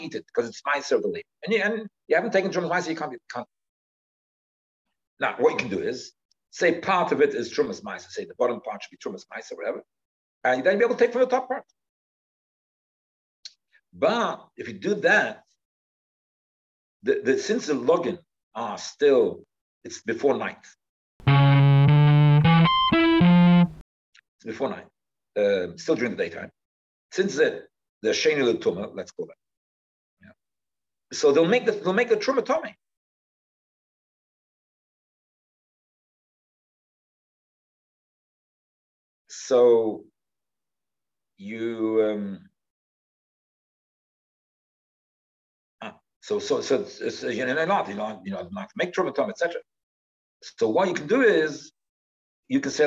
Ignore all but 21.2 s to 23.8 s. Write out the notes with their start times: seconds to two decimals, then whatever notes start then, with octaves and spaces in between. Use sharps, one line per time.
21.27 C#3
21.88 D3
22.44 E3
22.65 C6
22.93 E4
23.21 F3